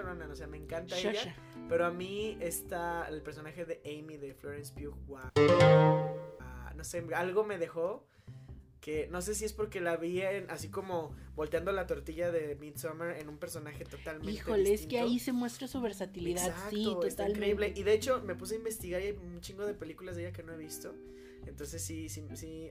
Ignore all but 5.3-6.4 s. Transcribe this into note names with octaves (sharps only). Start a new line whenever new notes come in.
D3
F3
D#3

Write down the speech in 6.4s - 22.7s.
no sé, algo me dejó que no sé si es porque la vi en- así como volteando la tortilla de Midsommar en un personaje totalmente Híjole, es que ahí se muestra su versatilidad, sí, Exacto, está totalmente. increíble. Y de hecho me puse a investigar y hay un chingo de películas de ella que no he visto. Entonces sí, sí, sí.